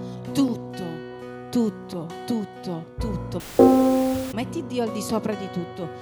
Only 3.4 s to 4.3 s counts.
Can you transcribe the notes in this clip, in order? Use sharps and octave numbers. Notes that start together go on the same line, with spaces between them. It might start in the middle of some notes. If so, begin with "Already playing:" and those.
C4